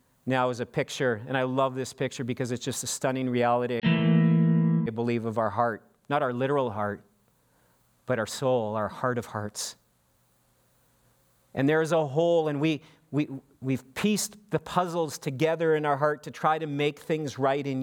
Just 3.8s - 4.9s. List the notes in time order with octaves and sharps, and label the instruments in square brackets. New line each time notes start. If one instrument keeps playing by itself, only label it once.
[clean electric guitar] E3 A3 A#3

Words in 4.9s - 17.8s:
I believe, of our heart. Not our literal heart, but our soul, our heart of hearts. And there is a hole, and we, we, we've pieced the puzzles together in our heart to try to make things right, and